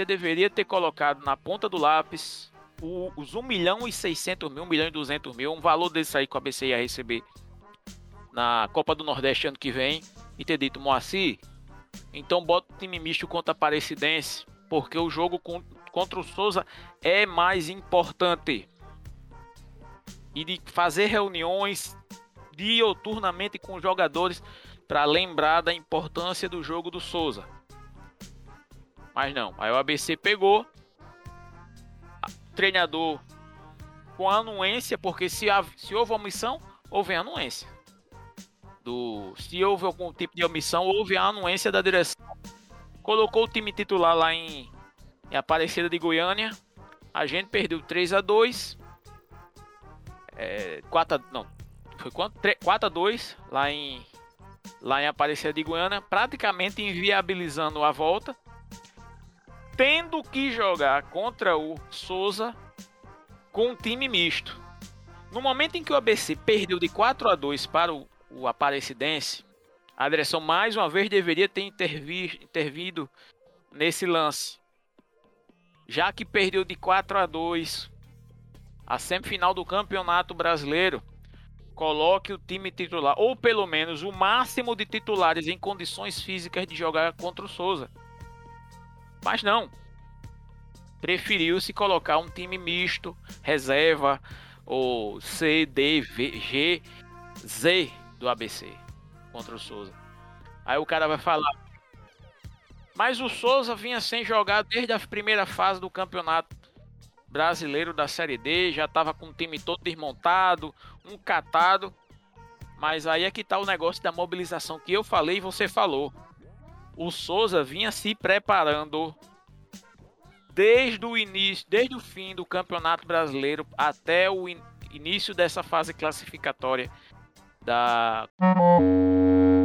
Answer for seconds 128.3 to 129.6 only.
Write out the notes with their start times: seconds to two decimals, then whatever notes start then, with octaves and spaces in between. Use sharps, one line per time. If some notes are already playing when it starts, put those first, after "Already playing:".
128.41 F#3
128.55 F#3
128.59 F3
128.78 F#2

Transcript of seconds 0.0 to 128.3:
deveria ter colocado na ponta do lápis os 1 milhão e 600 mil, 1 milhão e 200 mil, um valor desse aí que a BC ia receber na Copa do Nordeste ano que vem, e ter dito, Moacir, então bota o time misto contra a Aparecidense, porque o jogo contra o Souza é mais importante e de fazer reuniões dioturnamente com os jogadores para lembrar da importância do jogo do Souza. Mas não, aí o ABC pegou treinador com anuência, porque se, se houve omissão, houve anuência. Do, se houve algum tipo de omissão, houve a anuência da direção. Colocou o time titular lá em, em Aparecida de Goiânia. A gente perdeu 3 a 2 é, 4 a, não, foi quanto? 3, 4 a 2 lá em lá em Aparecida de Goiânia, praticamente inviabilizando a volta, tendo que jogar contra o Souza com um time misto. No momento em que o ABC perdeu de 4 a 2 para o, o Aparecidense, a direção mais uma vez deveria ter intervi, intervido nesse lance. Já que perdeu de 4 a 2 a semifinal do Campeonato Brasileiro, coloque o time titular, ou pelo menos o máximo de titulares em condições físicas de jogar contra o Souza. Mas não. Preferiu-se colocar um time misto, reserva, ou C, D, V, G, Z do ABC contra o Souza. Aí o cara vai falar. Mas o Souza vinha sem jogar desde a primeira fase do campeonato brasileiro da Série D, já estava com o time todo desmontado, um catado. Mas aí é que tá o negócio da mobilização que eu falei e você falou. O Souza vinha se preparando desde o início, desde o fim do Campeonato Brasileiro até o in início dessa fase classificatória da